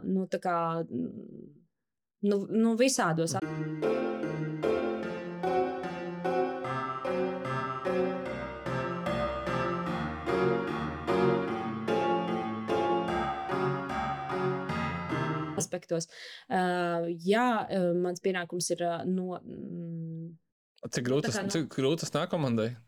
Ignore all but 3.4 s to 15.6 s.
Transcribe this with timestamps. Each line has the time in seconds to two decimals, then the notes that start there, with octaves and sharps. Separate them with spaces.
3.42 D#3
3.82 A3 C4 F4
4.23 D#3
4.63 A3 C4 F4
5.03 F3
5.43 C4 F#4
5.83 F3
6.25 C4 F#4
6.64 C3
7.05 F#3 C4
7.45 C3
7.85 F#3 C4
8.26 C2
8.66 C3 F3
9.06 C2
9.46 C3 F3
9.86 D#2
10.26 C#3 F#3 A#3 F4
10.67 D#2
11.07 C#3 F#3 A#3 F4
11.48 A2
11.88 F3 A3 C#4 F4
12.28 A2
12.68 F3 A3 C#4 F4
13.08 C#2
13.49 C#3 F#3
13.89 C#2
14.29 C#3 F#3
14.69 F2
15.09 C3 D#3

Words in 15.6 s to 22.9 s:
aspektos. Uh, jā, uh, mans pienākums ir uh, no. Mm, Cik grūti tas, no... cik grūti tas nāk komandai?